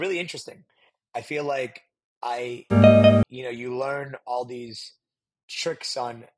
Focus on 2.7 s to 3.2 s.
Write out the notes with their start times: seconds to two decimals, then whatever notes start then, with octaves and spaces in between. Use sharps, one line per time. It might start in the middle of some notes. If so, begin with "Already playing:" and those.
Already playing: G#2 G3 A#3
2.84 D#5
3.04 D#5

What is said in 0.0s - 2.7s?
really interesting. I feel like I,